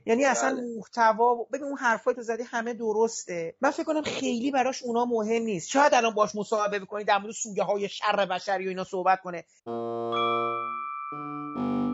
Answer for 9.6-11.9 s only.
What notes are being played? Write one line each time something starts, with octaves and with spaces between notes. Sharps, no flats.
A#2
D6 E6 D7
D3
G1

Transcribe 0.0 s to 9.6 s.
یعنی اصلا بله. محتوا ببین اون حرفای تو زدی همه درسته. من فکر کنم خیلی براش اونا مهم نیست. شاید الان باش مصاحبه بکنی در مورد سوگه های شر بشری و اینا صحبت کنه.